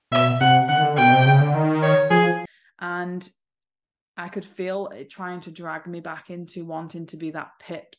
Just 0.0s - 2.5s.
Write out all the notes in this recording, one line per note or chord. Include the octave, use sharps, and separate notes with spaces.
B2 E5
C3 F#5
D3 F#5
D#3
D3
B2 G5
C3
C#3
D3
D#3
C#5
F3 G#4